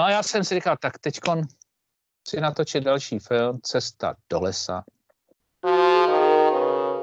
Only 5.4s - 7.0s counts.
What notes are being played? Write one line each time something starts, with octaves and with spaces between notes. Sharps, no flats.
F3 F#4
G#4
D#3
G#4
A#4
C#3 B4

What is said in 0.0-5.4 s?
a já jsem si říkal, tak teďkon si natočit další film, Cesta do lesa.